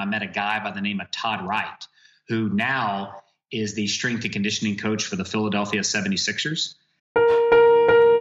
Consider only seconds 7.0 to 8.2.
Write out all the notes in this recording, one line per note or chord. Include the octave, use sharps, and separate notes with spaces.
A#4
A#4
A#4